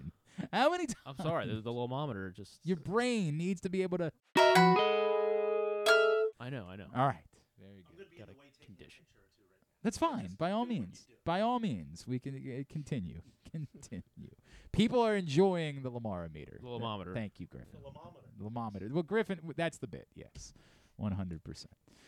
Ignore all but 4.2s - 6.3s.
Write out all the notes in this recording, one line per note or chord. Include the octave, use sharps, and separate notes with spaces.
F#4 A#4 D#5 E5
F3 F#5 B5
G#4 A4 D#5
A4 E5 F6